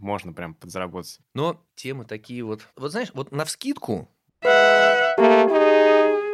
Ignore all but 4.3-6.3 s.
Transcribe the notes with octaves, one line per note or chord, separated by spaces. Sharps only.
G#3 B4 E5 F#5
A3 A#3 G4
D#4 G#4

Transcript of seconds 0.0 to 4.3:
Можно прям подзаработать. Но темы такие вот... Вот знаешь, вот на вскидку,